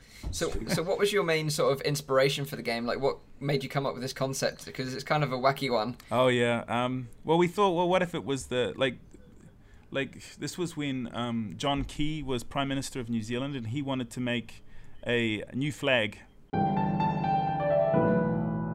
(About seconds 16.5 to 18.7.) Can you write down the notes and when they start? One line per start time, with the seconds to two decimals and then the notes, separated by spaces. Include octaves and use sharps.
16.53 G1 G2 E3 G5
16.77 A5
17.00 A5
17.24 G5
17.47 G5
17.60 D5
17.70 E5
17.93 B1 A2 E3 B4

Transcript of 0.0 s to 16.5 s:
So, so what was your main sort of inspiration for the game? Like, what made you come up with this concept? Because it's kind of a wacky one. Oh yeah. Um, well, we thought, well, what if it was the like, like this was when um, John Key was Prime Minister of New Zealand, and he wanted to make a new flag,